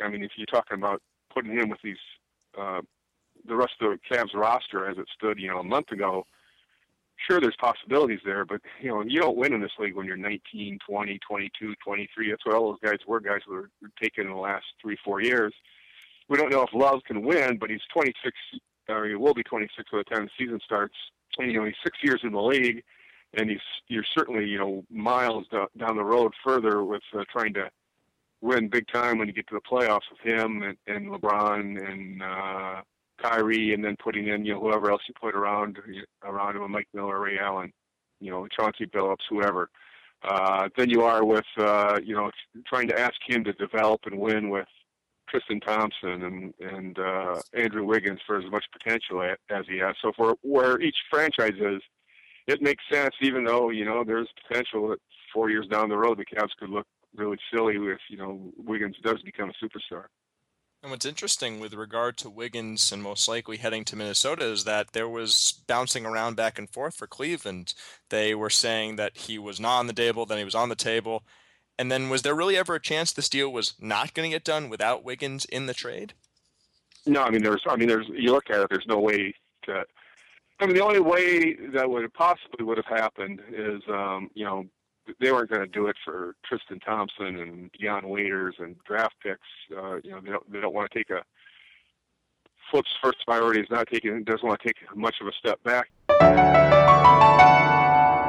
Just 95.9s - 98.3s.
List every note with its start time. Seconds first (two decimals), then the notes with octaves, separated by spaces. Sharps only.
96.09 D5
96.20 D2 D3 F#3 E5
96.37 F#5
96.54 E5
96.72 D5
96.88 C#6
97.04 B5
97.21 A5
97.39 F#5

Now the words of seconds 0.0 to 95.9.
I mean, if you're talking about putting him with these uh, the rest of the Cavs roster as it stood, you know, a month ago, sure there's possibilities there, but you know, you don't win in this league when you're 19, 20, 22, 23. That's what all those guys were, guys who were taken in the last three, four years. We don't know if Love can win, but he's 26, or he will be 26 by the time the season starts. And you know, he's six years in the league, and he's you're certainly you know miles down the road further with uh, trying to win big time when you get to the playoffs with him and, and LeBron and uh, Kyrie, and then putting in you know whoever else you put around around him, Mike Miller, Ray Allen, you know Chauncey Billups, whoever. Uh, than you are with uh, you know trying to ask him to develop and win with Tristan Thompson and and uh, Andrew Wiggins for as much potential as he has. So for where each franchise is, it makes sense. Even though you know there's potential that four years down the road the Cavs could look really silly if you know Wiggins does become a superstar. And what's interesting with regard to Wiggins and most likely heading to Minnesota is that there was bouncing around back and forth for Cleveland. They were saying that he was not on the table, then he was on the table. And then was there really ever a chance this deal was not going to get done without Wiggins in the trade? No, I mean there's I mean there's you look at it there's no way to I mean the only way that would possibly would have happened is um, you know they weren't going to do it for Tristan Thompson and Dion Waiters and draft picks. Uh, you know, they don't they don't want to take a Flip's first priority is not taking doesn't want to take much of a step back